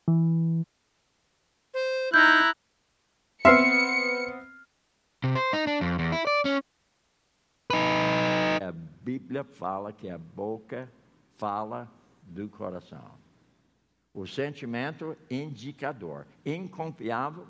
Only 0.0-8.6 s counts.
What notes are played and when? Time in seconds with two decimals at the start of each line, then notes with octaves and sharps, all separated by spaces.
0.08 E3
1.74 C5
2.14 D#4 E4 A#5 F#6 G6
3.45 B3 C4 E5 C6 F6 C7 C#7
5.24 C3
5.35 C5
5.53 D#4
5.67 D4
5.81 F2
5.99 E2
6.12 E4
6.27 D5
6.45 C#4
7.70 D#4 B4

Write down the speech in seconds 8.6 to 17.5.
a Bíblia fala que a boca fala do coração. O sentimento indicador, inconfiável,